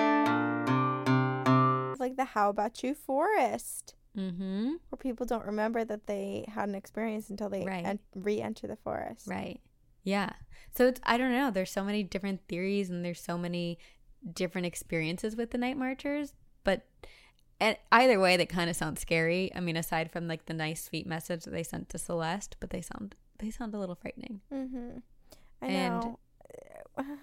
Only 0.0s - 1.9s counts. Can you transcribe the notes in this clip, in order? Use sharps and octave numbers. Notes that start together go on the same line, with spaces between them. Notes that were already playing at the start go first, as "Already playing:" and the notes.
Already playing: A3 D4
A#2
C3
C3
C3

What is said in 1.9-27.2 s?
of like the Hoia Baciu forest, Mm-hmm. where people don't remember that they had an experience until they Right. en- re-enter the forest. Right. Yeah. So it's I don't know. There's so many different theories and there's so many different experiences with the night marchers, but and either way, they kind of sound scary. I mean, aside from like the nice, sweet message that they sent to Celeste, but they sound they sound a little frightening. Mm-hmm. I And- know.